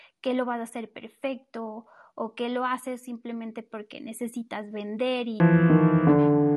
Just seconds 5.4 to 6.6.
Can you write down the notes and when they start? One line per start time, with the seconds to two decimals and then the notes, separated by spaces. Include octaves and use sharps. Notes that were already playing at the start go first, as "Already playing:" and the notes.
Already playing: E3 F3
5.70 D#3
6.07 D3